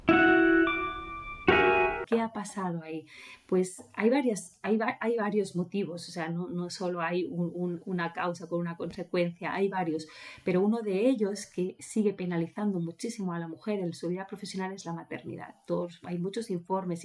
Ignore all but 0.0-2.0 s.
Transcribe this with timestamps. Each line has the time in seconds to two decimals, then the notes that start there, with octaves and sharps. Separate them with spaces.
0.09 E4 F#4 F#5
0.67 D6
1.48 F#4 G4 A#4 E5 G#5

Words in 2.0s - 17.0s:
¿Qué ha pasado ahí? Pues hay, varias, hay, varios motivos, o sea, no, no solo hay una causa con una consecuencia, hay varios, pero uno de ellos que sigue penalizando muchísimo a la mujer en su vida profesional es la maternidad. Todos, hay muchos informes